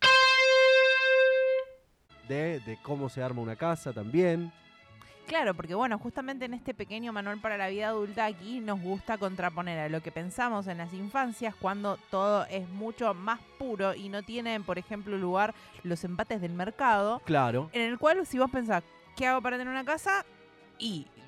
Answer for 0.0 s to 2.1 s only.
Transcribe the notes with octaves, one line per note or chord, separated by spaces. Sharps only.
C5 C6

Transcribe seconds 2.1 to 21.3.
de, de cómo se arma una casa también. Claro, porque bueno, justamente en este pequeño manual para la vida adulta aquí nos gusta contraponer a lo que pensamos en las infancias cuando todo es mucho más puro y no tienen, por ejemplo, lugar los empates del mercado, Claro. en el cual si vos pensás, ¿qué hago para tener una casa? Y,